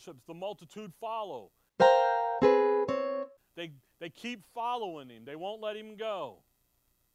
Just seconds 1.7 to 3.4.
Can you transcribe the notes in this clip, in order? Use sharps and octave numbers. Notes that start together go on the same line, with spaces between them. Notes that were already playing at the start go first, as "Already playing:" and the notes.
A#4 C5 F5 G5 A#5
C4 G#4 B4
C4 C#5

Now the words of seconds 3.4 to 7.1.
They, they keep following him, they won't let him go.